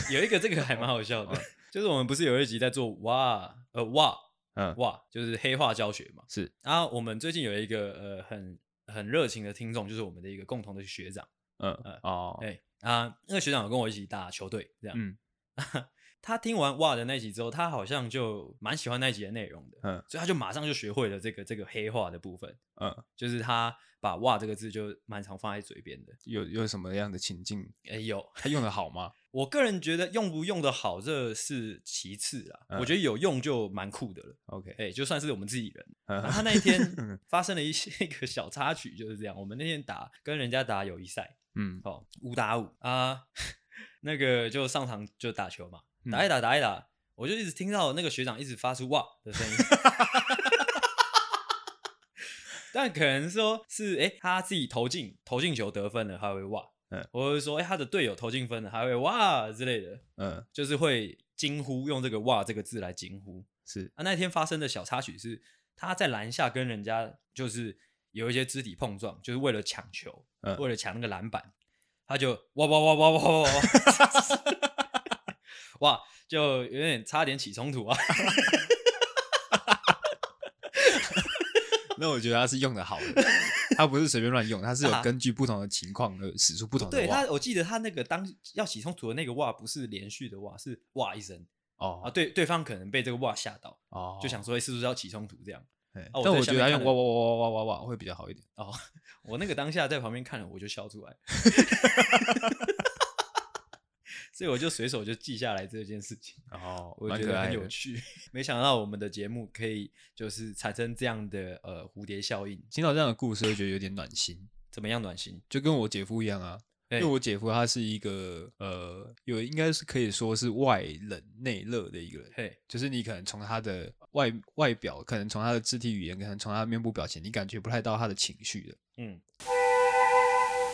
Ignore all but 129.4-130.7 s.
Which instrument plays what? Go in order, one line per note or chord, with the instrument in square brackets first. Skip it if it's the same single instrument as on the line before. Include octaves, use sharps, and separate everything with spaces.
[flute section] B4 G5 A5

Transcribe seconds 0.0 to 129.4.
有一个这个还蛮好笑的，就是我们不是有一集在做哇呃哇嗯哇，就是黑化教学嘛，是。啊我们最近有一个呃很很热情的听众，就是我们的一个共同的学长，嗯嗯哦，哎啊，那个学长有跟我一起打球队这样，嗯。他听完哇的那集之后，他好像就蛮喜欢那集的内容的，嗯，所以他就马上就学会了这个这个黑化的部分，嗯，就是他把哇这个字就蛮常放在嘴边的。有有什么样的情境？哎、欸，有，他用的好吗？我个人觉得用不用的好，这是其次啦。嗯、我觉得有用就蛮酷的了。OK，哎、欸，就算是我们自己人。嗯、然后他那一天发生了一些一个小插曲，就是这样。我们那天打跟人家打友谊赛，嗯，哦，五打五啊，那个就上场就打球嘛。打一打，打一打，我就一直听到那个学长一直发出哇的声音，但可能说是哎、欸，他自己投进投进球得分了，他会哇，嗯，或者说哎、欸，他的队友投进分了，他会哇之类的，嗯，就是会惊呼，用这个哇这个字来惊呼。是啊，那天发生的小插曲是他在篮下跟人家就是有一些肢体碰撞，就是为了抢球，嗯，为了抢那个篮板，他就哇哇哇哇哇哇哇。就有点差点起冲突啊！那我觉得他是用的好的，他不是随便乱用，他是有根据不同的情况而使出不同的。对他，我记得他那个当要起冲突的那个哇，不是连续的哇，是哇一声哦啊，对，对方可能被这个哇吓到哦，就想说是不是要起冲突这样？但我觉得他用哇哇哇哇哇哇哇会比较好一点哦。我那个当下在旁边看了，我就笑出来，所以我就随手就记下来这件事情哦，我觉得很有趣。没想到我们的节目可以就是产生这样的呃蝴蝶效应，听到这样的故事会觉得有点暖心。怎么样暖心？就跟我姐夫一样啊。因为我姐夫他是一个呃，有应该是可以说是外冷内热的一个人，嘿，就是你可能从他的外外表，可能从他的肢体语言，可能从他的面部表情，你感觉不太到他的情绪的，嗯，